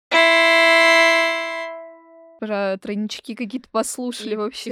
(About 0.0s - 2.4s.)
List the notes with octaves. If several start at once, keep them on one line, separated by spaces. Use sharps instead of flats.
E4 C6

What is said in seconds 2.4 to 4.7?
про тройнички какие-то послушали И вообще,